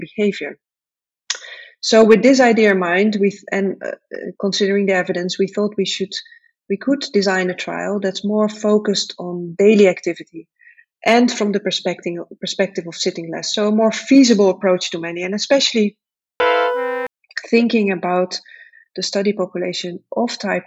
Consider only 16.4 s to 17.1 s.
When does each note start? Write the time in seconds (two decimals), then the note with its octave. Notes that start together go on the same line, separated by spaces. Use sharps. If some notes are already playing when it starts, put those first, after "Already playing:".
Already playing: E4 A4 B4 C5 F5
16.75 C4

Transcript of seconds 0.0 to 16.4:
behavior. So, with this idea in mind, we and uh, considering the evidence, we thought we should we could design a trial that's more focused on daily activity and from the perspective, perspective of sitting less. So a more feasible approach to many, and especially